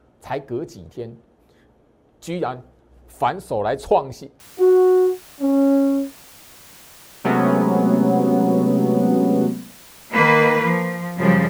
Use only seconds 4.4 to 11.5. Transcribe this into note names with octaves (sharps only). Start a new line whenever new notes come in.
F#4
C#4
C3 F#3 G#3 A3 B3 C#4
D#3 A#3 B4
F3
F#2 C#3 F3 G3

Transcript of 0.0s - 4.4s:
才隔几天，居然反手来创新。